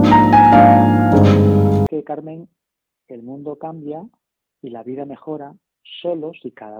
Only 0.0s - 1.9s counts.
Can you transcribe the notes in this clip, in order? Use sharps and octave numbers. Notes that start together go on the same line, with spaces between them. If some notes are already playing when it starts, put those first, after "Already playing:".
Already playing: G#2 F3 A#3 D4
A#5
G#5
G#2 F3 A#3 D4 F5
G2 D3 G#3 C4 D#4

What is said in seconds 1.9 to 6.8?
que, Carmen, el mundo cambia y la vida mejora solo si cada